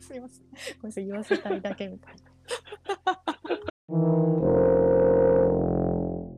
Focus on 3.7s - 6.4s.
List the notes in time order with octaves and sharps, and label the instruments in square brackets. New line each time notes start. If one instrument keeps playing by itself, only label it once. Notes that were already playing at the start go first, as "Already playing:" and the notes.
[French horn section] D#3 E3
[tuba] F1 [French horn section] C#4 A#4 C5